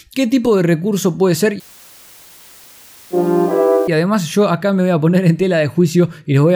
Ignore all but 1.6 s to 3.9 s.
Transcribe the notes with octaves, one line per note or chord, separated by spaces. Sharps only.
F3 G3 D4 F4
D#4 E4 G4 B4 E5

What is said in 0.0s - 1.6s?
¿Qué tipo de recurso puede ser?